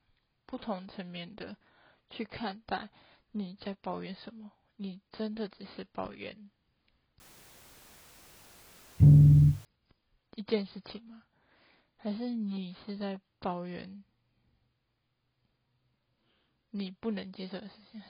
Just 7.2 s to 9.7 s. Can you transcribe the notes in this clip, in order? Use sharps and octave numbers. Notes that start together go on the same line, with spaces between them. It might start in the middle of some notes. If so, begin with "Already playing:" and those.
E1 G#2 D3 C#4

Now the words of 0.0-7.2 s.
不同层面的去看待你在抱怨什么。你真的只是抱怨